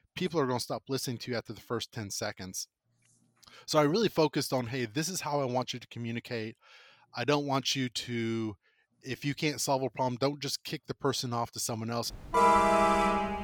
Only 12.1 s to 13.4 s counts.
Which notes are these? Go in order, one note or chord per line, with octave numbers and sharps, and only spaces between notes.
G3 G#3 E4 A#4 E5 B5 D6